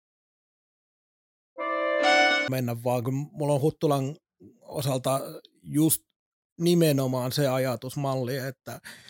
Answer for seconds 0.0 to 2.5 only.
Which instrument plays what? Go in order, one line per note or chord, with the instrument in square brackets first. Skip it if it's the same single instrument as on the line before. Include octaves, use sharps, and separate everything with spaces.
[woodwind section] E4 C5 D5
[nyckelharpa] D4 F#5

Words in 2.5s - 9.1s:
mennä vaan, kun mulla on Huttulan osalta just nimenomaan se ajatusmalli, että